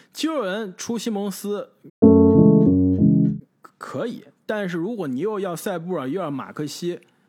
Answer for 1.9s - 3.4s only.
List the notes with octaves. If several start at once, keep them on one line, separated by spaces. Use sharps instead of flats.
F#2 A3
C#3 E3 G#3
F#2
C#3 E3 G#3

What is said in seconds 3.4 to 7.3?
可以，但是如果你又要塞布尔又要马克西，